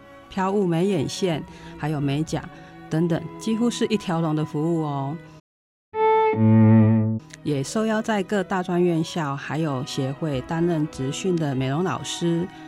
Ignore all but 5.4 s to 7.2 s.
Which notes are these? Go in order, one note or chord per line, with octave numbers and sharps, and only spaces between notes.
A4
A2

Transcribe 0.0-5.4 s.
飘雾美眼线，还有美甲等等，几乎是一条龙的服务哦。